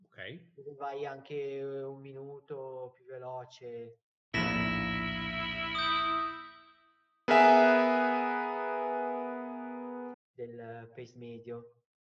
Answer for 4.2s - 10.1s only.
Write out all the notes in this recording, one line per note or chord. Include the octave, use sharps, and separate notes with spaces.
A#1 D#2 A2 E4 A#6 B6 E7
D#6 G6
B3 G#4 A#4 B4 E5 G#5